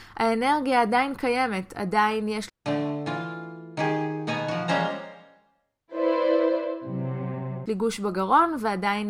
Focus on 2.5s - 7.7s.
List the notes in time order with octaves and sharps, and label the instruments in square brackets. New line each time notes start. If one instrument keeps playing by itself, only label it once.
[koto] D3 A3
E3 F4
D#3 G4 G#4
B2 B3 F#4 F#5 G#5 A#5
F3 F#4
G3 G#3 A#3 C#4 C5 A#5
[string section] E4 B4 C5 D5
C3 F#3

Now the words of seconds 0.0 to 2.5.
האנרגיה עדיין קיימת. עדיין יש